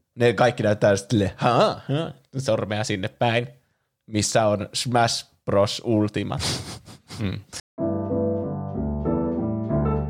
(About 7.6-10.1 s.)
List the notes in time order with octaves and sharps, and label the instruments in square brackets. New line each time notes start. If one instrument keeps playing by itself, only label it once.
[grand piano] G2 E3 A3 E4
G4
G2 E3 A3 B4
G2 D3 G3
D2 D3 G3
E2 E3 G3 A4
A2 G3
D2 D3 G3 E4
A4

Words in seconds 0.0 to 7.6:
ne kaikki näyttää sille, haa, haa, sormea sinne päin, missä on Smash Bros. Ultimate. Mm.